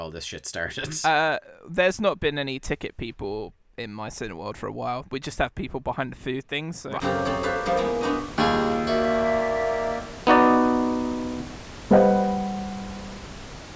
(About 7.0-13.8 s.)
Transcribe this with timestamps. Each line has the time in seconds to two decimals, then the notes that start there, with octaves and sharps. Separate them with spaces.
7.01 F#2 C#3 C4 G4 A4 A#5
7.25 C4 D#4 A4 C#5
7.43 G4 A4 B4 E5 F5
7.65 F3 G3 A#3 D#4
7.77 G#3 A#3 B3 E4
8.01 B3 D4 D#4 F#4 D#5
8.38 D#2 G3 A#3 F4 G#4
8.87 A#3 F#4 A#4 D5 E5
10.27 B3 D#4 F#4 D5
11.91 G3 B4 C5 D#5 F#5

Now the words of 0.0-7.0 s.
all this shit started. Uh, there's not been any ticket people in my cinema world for a while. We just have people behind the food things, so right.